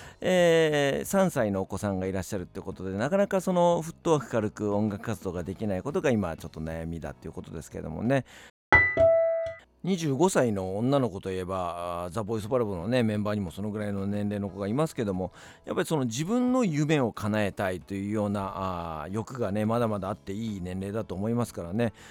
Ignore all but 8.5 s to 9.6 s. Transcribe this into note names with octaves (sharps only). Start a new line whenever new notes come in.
B6
E5